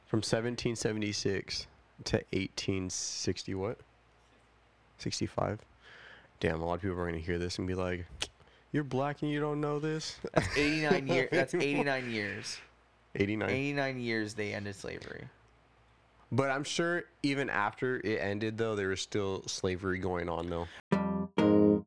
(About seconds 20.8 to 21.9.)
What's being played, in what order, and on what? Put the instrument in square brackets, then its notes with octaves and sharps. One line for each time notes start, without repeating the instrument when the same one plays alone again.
[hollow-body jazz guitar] F2 G3
[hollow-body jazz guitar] F2 G#3 A#4 [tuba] G#2